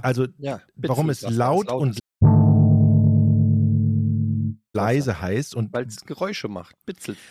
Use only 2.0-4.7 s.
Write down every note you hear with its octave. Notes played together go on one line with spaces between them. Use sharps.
G#2 D3 D#3 A3